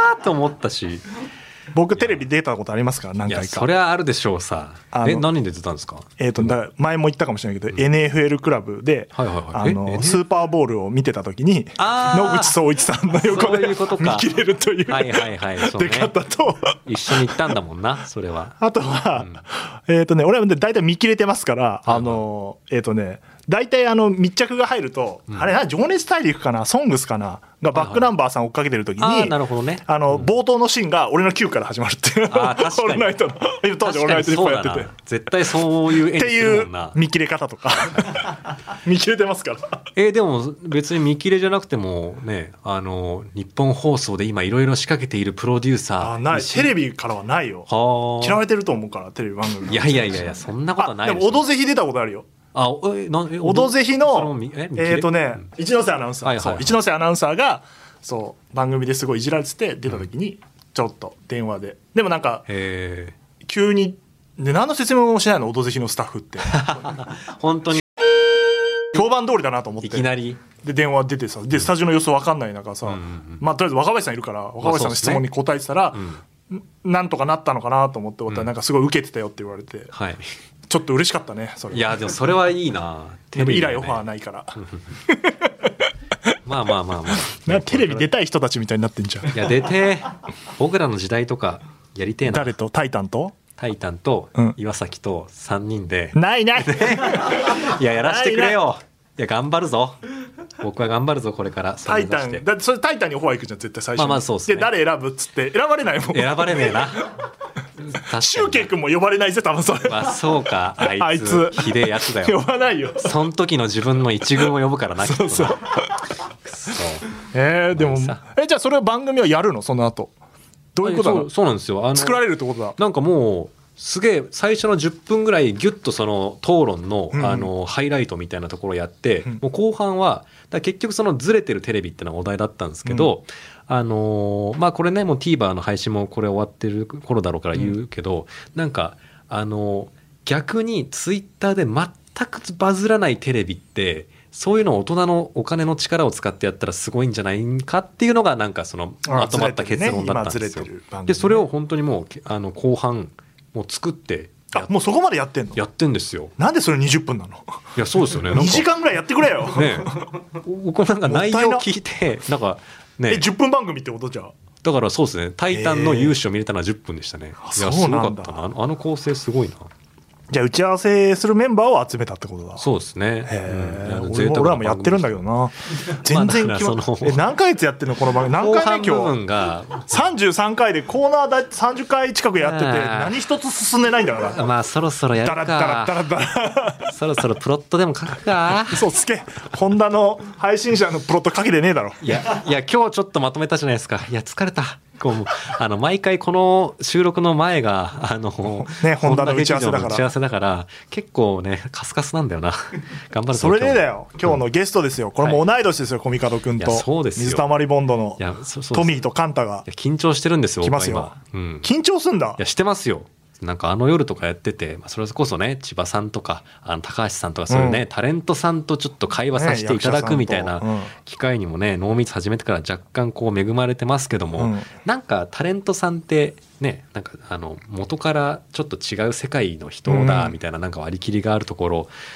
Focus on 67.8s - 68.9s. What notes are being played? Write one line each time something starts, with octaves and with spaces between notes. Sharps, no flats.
A#4 G6